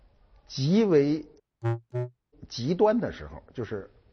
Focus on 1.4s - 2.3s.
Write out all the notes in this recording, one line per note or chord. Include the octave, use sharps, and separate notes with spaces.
A#2
B2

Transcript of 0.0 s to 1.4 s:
极为